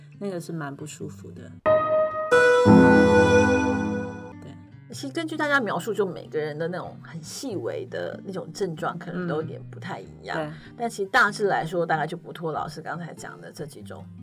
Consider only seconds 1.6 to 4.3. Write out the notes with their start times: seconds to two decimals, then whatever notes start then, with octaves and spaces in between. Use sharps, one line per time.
1.66 D#5
2.32 B4 E6
2.65 F2 G#2